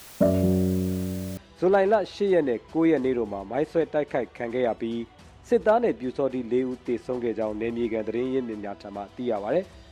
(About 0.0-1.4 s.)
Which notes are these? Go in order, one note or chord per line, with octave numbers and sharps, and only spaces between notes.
F#2 D5 E5
F#3